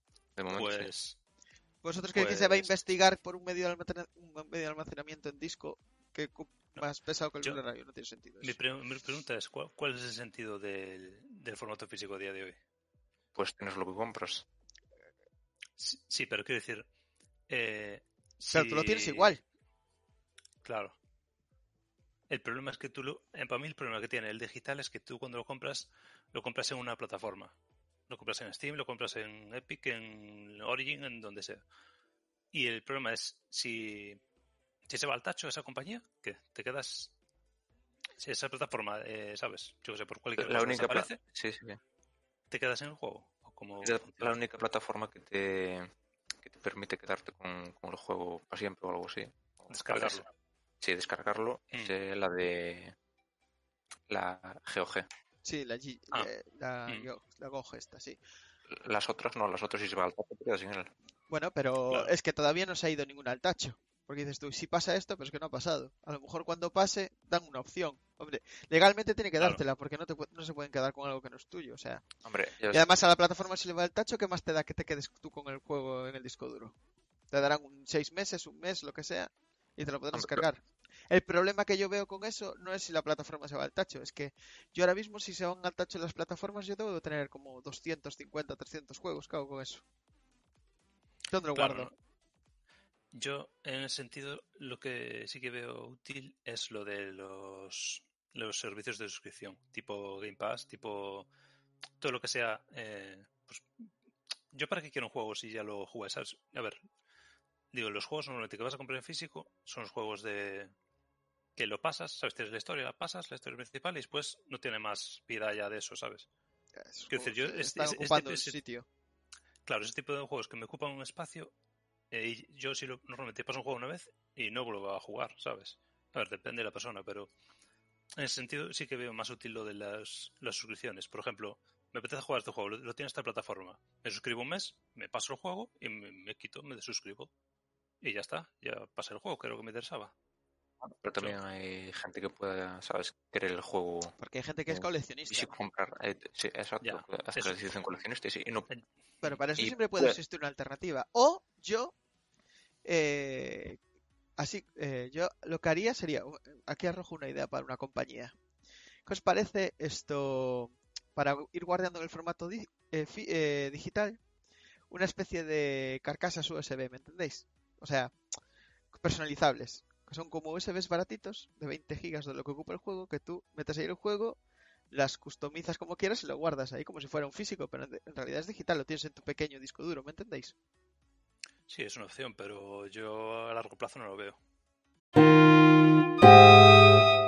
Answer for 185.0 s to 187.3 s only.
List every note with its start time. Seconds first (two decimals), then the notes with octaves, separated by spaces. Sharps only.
185.16 D#3 F4
186.22 G#2 G4 E5 D#6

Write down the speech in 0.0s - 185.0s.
De momento sí. Pues, ¿Vosotros creéis que se va a Pues- investigar por un medio de, almacena- un medio de almacenamiento en disco que más pesado que el Yo- Blu-ray? No tiene sentido. mi, eso. pre- mi pregunta es, ¿cuál, cuál es el sentido del, del formato físico a día de hoy? Pues tienes lo que compras. Sí, sí, pero quiero decir, Eh, Pero tú lo si- tienes igual. Claro. El problema es que tú lo. eh, Para mí, el problema que tiene el digital es que tú cuando lo compras, lo compras en una plataforma. Lo compras en Steam, lo compras en Epic, en Origin, en donde sea. Y el problema es si, si se va al tacho esa compañía, que te quedas. Si esa plataforma, eh, ¿sabes? Yo que sé, por cualquier La cosa única, pla- desaparece, sí, sí. te quedas en el juego. O Es la- única plataforma que te, que te permite quedarte con, con el juego para siempre o algo así. Descargarlo. Sí, descargarlo. Mm. Es eh, la de la GOG. Sí, la, G- Ah. eh, la, Mm. Go- la esta, sí. Las otras no, las otras si se va al tacho sin él. Bueno, pero Claro. es que todavía no se ha ido ninguna al tacho. Porque dices tú, sí pasa esto, pero es que no ha pasado. A lo mejor cuando pase, dan una opción. Hombre, legalmente tiene que Claro. dártela, porque no, te, no se pueden quedar con algo que no es tuyo. O sea, Hombre, y además a la plataforma si le va el tacho, ¿qué más te da que te quedes tú con el juego en el disco duro? Te darán un seis meses, un mes, lo que sea, y te lo podrás Hombre, descargar. El problema que yo veo con eso no es si la plataforma se va al tacho, es que yo ahora mismo si se van al tacho las plataformas yo debo de tener como 250, 300 juegos, ¿qué hago con eso? ¿Dónde lo guardo? Yo, en ese sentido, lo que sí que veo útil es lo de los, los servicios de suscripción, tipo Game Pass, tipo todo lo que sea. eh, pues, yo para qué quiero un juego si ya lo jugué, ¿sabes? A ver, digo, los juegos normalmente que vas a comprar en físico son los juegos de que lo pasas, ¿sabes? Tienes la historia, la pasas, la historia principal y después no tiene más vida ya de eso, ¿sabes? Esos quiero decir, yo- este- este- ocupando este- el sitio. Claro, ese tipo de juegos que me ocupan un espacio, eh, y yo si lo, normalmente paso un juego una vez y no vuelvo a jugar, ¿sabes? A ver, depende de la persona, pero en ese sentido sí que veo más útil lo de las, las suscripciones. Por ejemplo, me apetece jugar este juego, lo, lo tiene esta plataforma. Me suscribo un mes, me paso el juego y me, me quito, me desuscribo. Y ya está, ya pasé el juego, lo que me interesaba. Pero también hay gente que pueda, ¿sabes? Querer el juego Porque hay gente que es y coleccionista. si comprar. eh, sí, exacto. Ya, hacer eso. la decisión coleccionista y sí, y no Pero para eso Y siempre puede puede- existir una alternativa. O yo, eh, así, eh, yo lo que haría sería, aquí arrojo una idea para una compañía. ¿Qué os parece esto para ir guardando en el formato di- eh, fi- eh, digital? Una especie de carcasas USB, ¿me entendéis? O sea, personalizables. Que son como USBs baratitos de 20 gigas de lo que ocupa el juego, que tú metes ahí el juego, las customizas como quieras y lo guardas ahí como si fuera un físico, pero en realidad es digital, lo tienes en tu pequeño disco duro, ¿me entendéis? Sí, es una opción, pero yo a largo plazo no lo veo.